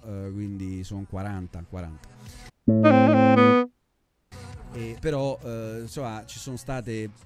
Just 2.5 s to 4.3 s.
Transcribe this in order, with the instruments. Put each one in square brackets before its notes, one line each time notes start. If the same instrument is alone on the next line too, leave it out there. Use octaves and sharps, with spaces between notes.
[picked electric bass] A2
[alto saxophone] D#4
C4
D#4
C4
B3